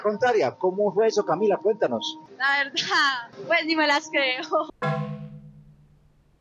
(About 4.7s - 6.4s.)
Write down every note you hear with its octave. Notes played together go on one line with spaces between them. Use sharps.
D3 D#3 G#3 E5 G5 C#6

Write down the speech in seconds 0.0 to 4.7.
contraria. ¿Cómo fue eso, Camila? Cuéntanos. La verdad, pues ni me las creo.